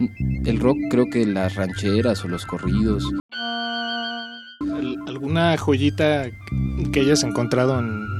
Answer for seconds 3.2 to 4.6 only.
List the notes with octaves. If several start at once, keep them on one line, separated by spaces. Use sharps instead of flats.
A#3 F#6 G6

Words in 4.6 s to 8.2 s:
Al- ¿Alguna joyita que hayas encontrado en,